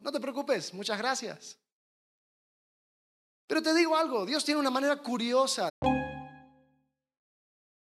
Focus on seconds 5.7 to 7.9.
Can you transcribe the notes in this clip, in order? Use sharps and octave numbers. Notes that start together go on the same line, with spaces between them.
D2 C4 G#5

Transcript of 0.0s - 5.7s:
No te preocupes, muchas gracias. Pero te digo algo, Dios tiene una manera curiosa